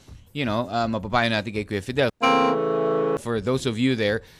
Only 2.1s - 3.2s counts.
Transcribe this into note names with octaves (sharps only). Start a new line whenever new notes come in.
C#3 E3 A3 A#3 C4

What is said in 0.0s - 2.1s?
you know, uh, mapapayo natin kay Kuya Fidel.